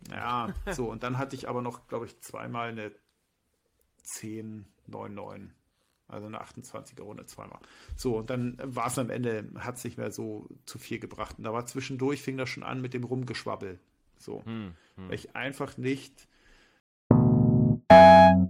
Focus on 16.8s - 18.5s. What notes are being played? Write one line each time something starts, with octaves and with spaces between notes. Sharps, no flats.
A1 D2 B2
F#2 F#3 C4 E5 G#5